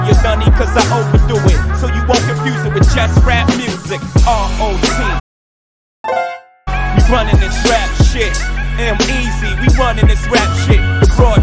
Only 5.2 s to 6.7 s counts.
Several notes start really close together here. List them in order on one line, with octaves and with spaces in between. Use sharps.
A5 C5 F#5 F5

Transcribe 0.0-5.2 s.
you, Dunny, cause I overdo it. So you won't confuse it with just rap music. R.O.T.